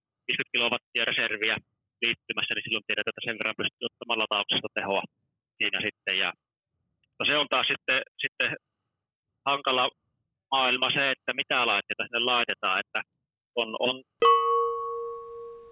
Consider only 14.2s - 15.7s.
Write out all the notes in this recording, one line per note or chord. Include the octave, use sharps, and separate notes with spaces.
A#4 C#6